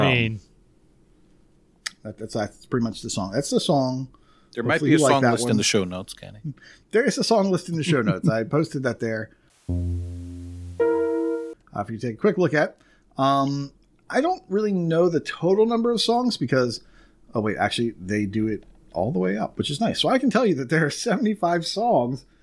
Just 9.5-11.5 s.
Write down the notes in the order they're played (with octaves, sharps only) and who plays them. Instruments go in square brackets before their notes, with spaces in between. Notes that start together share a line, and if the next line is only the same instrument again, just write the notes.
[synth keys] F2
E4 A#4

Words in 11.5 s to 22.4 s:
uh, for you to take a quick look at. Um, I don't really know the total number of songs because oh wait, actually they do it all the way up, which is nice. So I can tell you that there are 75 songs